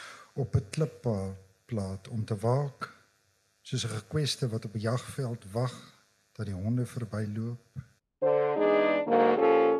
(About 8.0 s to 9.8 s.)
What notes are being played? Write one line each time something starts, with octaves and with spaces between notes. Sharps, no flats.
D3 C5
E2 G#3 D4 D#4 G#4 D5
G#2 D3 F#3 A#3
A#2 F3 C#4 G4 A4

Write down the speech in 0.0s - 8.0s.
op 'n klipplaat om te waak soos 'n gekweste wat op 'n jagveld wag dat die honde verbyloop